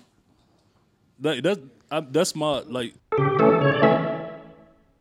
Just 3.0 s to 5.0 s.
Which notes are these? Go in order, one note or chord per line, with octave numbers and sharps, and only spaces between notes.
A4
C#3 G4
E3 A3 C#4 A4
C#3 C#5
D5
E3 A3 C#4 E5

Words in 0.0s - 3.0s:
That that I, that's my like.